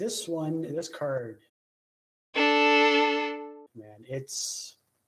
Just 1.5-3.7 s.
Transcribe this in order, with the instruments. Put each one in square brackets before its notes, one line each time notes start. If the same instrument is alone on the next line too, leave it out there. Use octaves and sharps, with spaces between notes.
[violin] D4 A4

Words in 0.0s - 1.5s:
this one, this card,